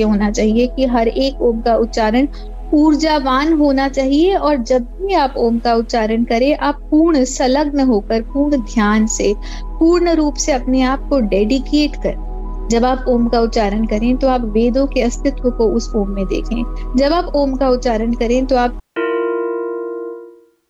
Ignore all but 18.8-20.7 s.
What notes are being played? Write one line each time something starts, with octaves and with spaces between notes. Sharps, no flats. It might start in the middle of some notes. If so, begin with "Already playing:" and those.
E4 F4 A#4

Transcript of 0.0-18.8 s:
होना चाहिए कि हर एक ओम का उच्चारण ऊर्जावान होना चाहिए और जब भी आप ओम का उच्चारण करें, आप पूर्ण संलग्न होकर, पूर्ण ध्यान से, पूर्ण रूप से अपने आप को डेडिकेट कर। जब आप ओम का उच्चारण करें तो आप वेदों के अस्तित्व को उस ओम में देखें। जब आप ओम का उच्चारण करें तो आप